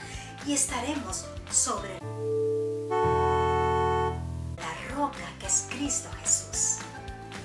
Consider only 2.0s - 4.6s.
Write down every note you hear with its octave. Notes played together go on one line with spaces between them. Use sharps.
A2 D4
F#4 A4
E2 B2 B5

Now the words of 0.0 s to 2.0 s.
y estaremos sobre